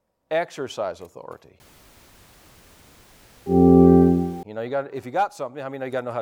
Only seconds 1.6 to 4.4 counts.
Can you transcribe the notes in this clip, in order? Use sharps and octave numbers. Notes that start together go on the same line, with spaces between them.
F2 G4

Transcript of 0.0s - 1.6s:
exercise authority.